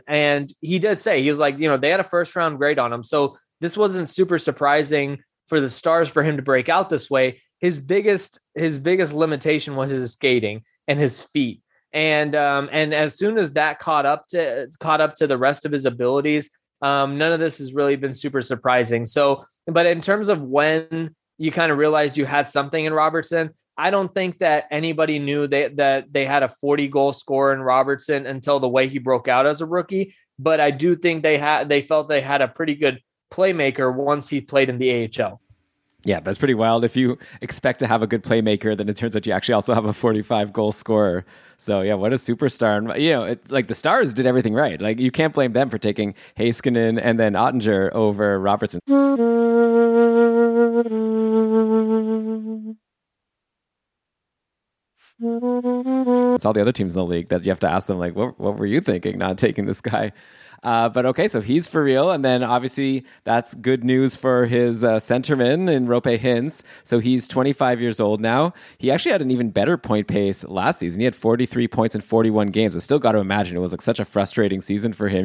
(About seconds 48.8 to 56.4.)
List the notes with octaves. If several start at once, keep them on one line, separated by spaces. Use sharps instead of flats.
C#4
A#3
A#3
A3
A#3
B3
B3
C4
B3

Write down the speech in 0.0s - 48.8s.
And he did say, he was like, you know, they had a first round grade on him. So this wasn't super surprising for the stars for him to break out this way. His biggest, his biggest limitation was his skating and his feet. And um, and as soon as that caught up to caught up to the rest of his abilities, um, none of this has really been super surprising. So, but in terms of when you kind of realized you had something in Robertson, I don't think that anybody knew they, that they had a 40 goal scorer in Robertson until the way he broke out as a rookie. But I do think they had they felt they had a pretty good playmaker once he played in the AHL. Yeah, that's pretty wild. If you expect to have a good playmaker, then it turns out you actually also have a 45 goal scorer. So yeah, what a superstar! And you know, it's like the Stars did everything right. Like you can't blame them for taking Heiskanen and then Oettinger over Robertson.